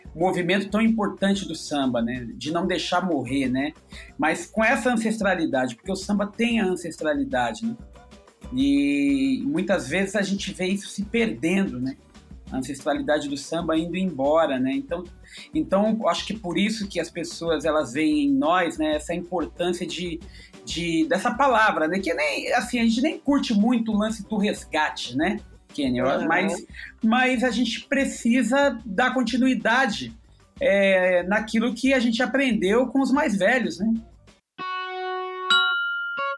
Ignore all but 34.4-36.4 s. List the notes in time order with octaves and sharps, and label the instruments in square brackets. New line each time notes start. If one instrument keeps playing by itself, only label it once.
[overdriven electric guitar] F#4
[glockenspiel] F6 F#7
[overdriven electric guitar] C#5